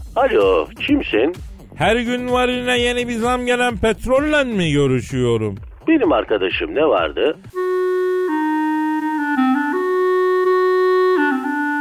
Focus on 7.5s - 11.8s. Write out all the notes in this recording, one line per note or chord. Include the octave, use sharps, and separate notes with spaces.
F#4
D#4
D#4
D4
C4
D4
F#4
F#4
D4
C4
D4